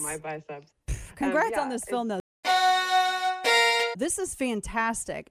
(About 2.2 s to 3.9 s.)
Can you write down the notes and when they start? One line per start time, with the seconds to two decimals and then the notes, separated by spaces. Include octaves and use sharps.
2.45 F#4 F#5
3.44 A#4 F5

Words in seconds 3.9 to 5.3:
This is fantastic.